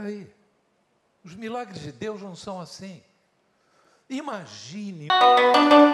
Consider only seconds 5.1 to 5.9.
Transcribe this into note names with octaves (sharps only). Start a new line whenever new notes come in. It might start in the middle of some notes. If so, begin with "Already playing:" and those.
Already playing: F#4
B3
B3
D4
D4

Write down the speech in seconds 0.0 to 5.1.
aí, os milagres de Deus não são assim. Imagine